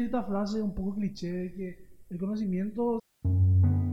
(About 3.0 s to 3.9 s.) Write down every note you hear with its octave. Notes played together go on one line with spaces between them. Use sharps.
F#2 C#4
D3 B3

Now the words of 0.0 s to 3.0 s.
esta frase un poco cliché de que el conocimiento